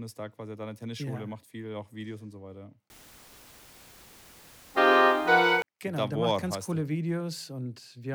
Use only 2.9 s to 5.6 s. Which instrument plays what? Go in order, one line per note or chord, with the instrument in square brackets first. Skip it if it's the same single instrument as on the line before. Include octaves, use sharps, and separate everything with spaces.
[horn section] C4 D#4 F4 G4 G#4 D#5
F3 A#4 B4 F#5